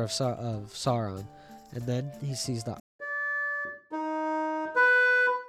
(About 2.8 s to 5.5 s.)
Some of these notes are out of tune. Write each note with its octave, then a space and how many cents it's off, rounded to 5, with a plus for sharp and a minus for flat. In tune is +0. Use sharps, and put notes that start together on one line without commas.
D5 -25
D#4 +10
B4 +10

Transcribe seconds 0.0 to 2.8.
of Sa- of Sauron, and then he sees the